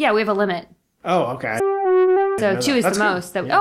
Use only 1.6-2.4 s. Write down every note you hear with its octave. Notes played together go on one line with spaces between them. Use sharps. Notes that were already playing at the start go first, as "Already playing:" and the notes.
Already playing: G4
F#4
F#4
G4